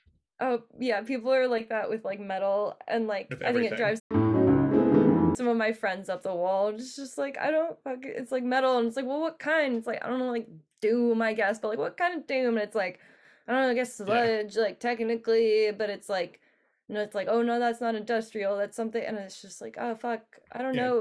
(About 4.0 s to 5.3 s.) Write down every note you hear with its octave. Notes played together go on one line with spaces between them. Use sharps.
A2 A3
F#3 C#4 D#4 F#4
C#2
G#3 A3 B3 C4 E4 G#4
C3 D#3 G#3 A3 B3
F2 E3 F3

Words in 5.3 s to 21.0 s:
some of my friends up the wall. It's just like I don't fuck it. It's like metal, and it's like, well, what kind? It's like I don't know, like doom, I guess, but like what kind of doom? And it's like I don't know, I guess sludge, like technically, but it's like. No, it's like, oh no, that's not industrial. That's something, and it's just like, oh fuck, I don't Yeah, know.